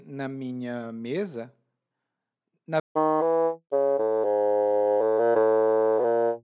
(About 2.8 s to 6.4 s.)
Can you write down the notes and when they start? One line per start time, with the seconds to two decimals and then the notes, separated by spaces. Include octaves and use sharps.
2.96 D#3
3.21 E3
3.72 C#3
3.99 A2
4.24 G#2
5.01 A2
5.19 A#2
5.35 A2
5.99 B2
6.04 A#2